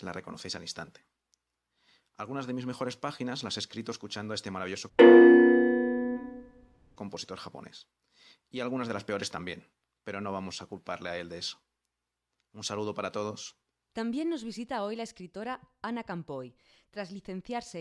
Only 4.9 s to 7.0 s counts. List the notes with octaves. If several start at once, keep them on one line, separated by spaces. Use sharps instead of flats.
B3 C#4 F4 A#4 B4